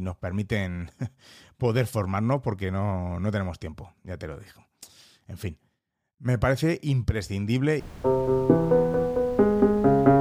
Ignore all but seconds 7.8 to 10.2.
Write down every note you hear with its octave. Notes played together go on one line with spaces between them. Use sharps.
C3
C3
E3
B3
B3
B3
G#3
G#3
C#3
C#3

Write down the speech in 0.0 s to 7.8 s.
nos permiten poder formarnos, porque no, no tenemos tiempo, ya te lo digo. En fin. Me parece imprescindible